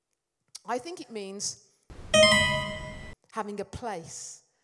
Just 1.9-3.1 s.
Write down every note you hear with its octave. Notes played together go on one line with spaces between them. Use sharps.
D#5
C6
B5